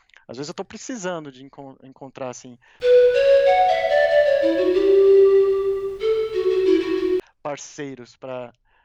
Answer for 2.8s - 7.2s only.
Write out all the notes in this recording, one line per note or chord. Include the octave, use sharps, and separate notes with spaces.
B4
C#5
F#5
E5
D5
D5
C#5
E4
F#4
G4
A4
F#4
F#4
E4
F#4
F#4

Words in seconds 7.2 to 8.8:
parceiros para